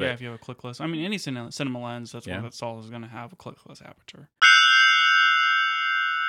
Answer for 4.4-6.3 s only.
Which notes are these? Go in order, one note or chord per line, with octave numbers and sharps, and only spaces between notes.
E6 F#6 G6 C7 C#7 F7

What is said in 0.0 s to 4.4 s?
But Yeah, if you have a clickless. I mean, any cinema, cinema lens that's Yeah. one that's all is going to have a clickless aperture.